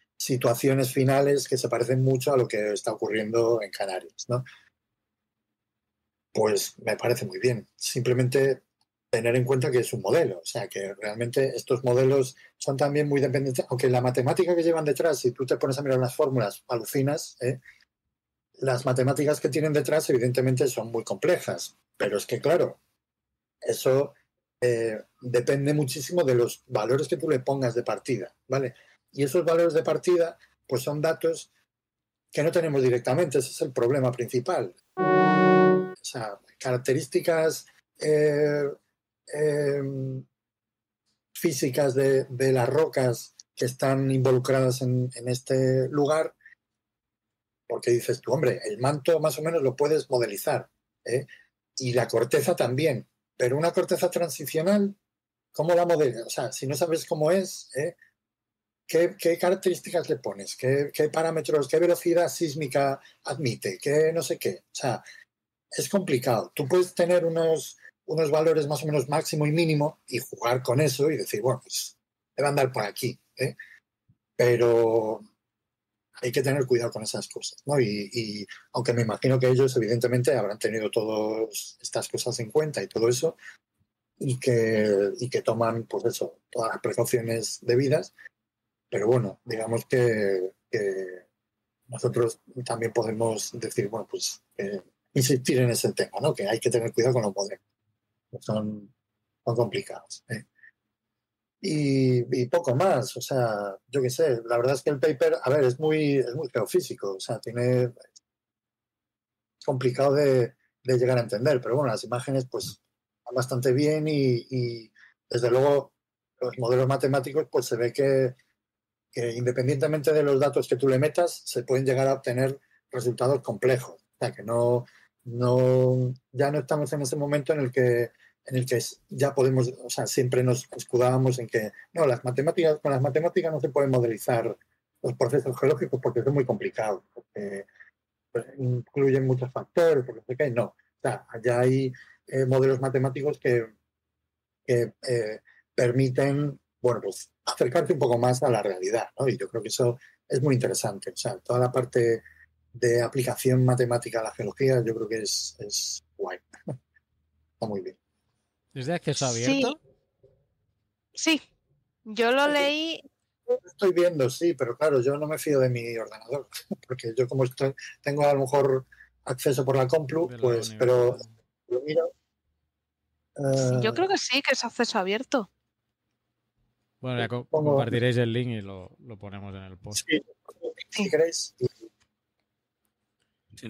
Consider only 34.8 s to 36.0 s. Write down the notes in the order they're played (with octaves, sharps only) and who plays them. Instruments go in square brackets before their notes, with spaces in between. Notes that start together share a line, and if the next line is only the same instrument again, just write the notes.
[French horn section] D3 D#3 F#3 [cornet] F#4